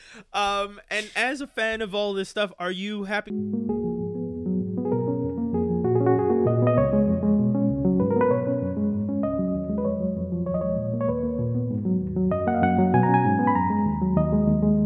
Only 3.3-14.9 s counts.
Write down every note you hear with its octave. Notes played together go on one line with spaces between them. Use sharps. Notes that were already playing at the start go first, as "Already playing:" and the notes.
Already playing: G#3 F#4
G#2
A#3
C#2 G#4
F3
G#2
B3
F2
F#3
G#2
B3
G#4
B2 A#4
C#4
F2
A#3
F2 G#4
F3
A#2 F#4
C#4 G#4
F#4
F#2 G#4
A#3 F#4
A#2 D#5
B3 D#5
C#2 C#5
G#3
F2
G#3
B2
C#4
C#2
F#3
G#2 B4
A#4
B3 B4
B2 C#5
C#4
F#2
G#3
G#2
C#4
C#2 D#5
F#3
D#2
G#3
B4
F2 C#5
F#3
F2
F3
D#2 C#5
D#5
G#3 C#5
A#2
A#3
C#5
D#2 B4
A#3
A#2
B3
G#2
F#3
D#2
F#3
F#2 D#5
A#3 F#5
F5
F#2 F#5
F#3
B2 G#5
A#5
C#4
G#5
G#2
B3
B5
F#2 A#5
G#3
D#2
F#3
D#2 D#5
G#3
D#2
G#3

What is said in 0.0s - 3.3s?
Um, and as a fan of all this stuff, are you happy?